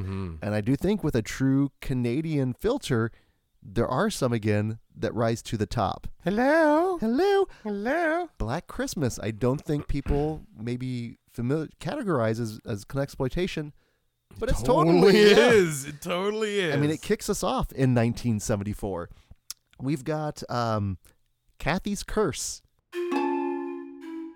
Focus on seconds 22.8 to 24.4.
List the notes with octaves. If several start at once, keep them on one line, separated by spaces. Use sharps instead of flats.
F4
C#4 A5
E4